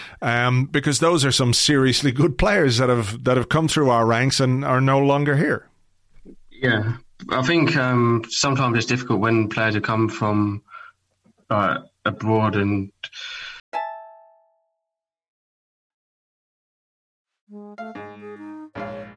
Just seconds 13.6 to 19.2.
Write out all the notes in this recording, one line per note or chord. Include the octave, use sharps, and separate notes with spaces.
E5 G#5 A5
G#3
A3 F5
G#2 G#3
G#4
D#4
A#1 G#2 C#5 F5